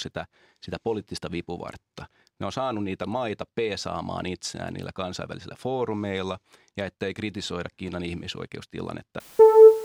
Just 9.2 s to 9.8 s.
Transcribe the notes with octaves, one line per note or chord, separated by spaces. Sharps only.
A4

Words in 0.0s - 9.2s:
sitä, sitä poliittista vipuvartta. Ne on saanut niitä maita peesaamaan itseään niillä kansainvälisillä foorumeilla ja ettei kritisoida Kiinan ihmisoikeustilannetta